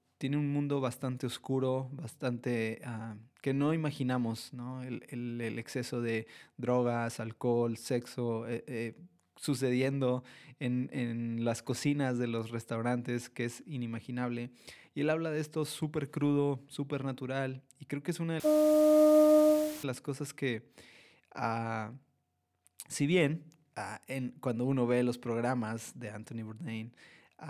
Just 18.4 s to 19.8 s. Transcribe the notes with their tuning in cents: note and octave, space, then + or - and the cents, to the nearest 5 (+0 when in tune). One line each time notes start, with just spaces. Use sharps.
D#4 -35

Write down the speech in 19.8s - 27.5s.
las cosas que, ah, si bien ah, en, cuando uno ve los programas de Anthony Bourdain,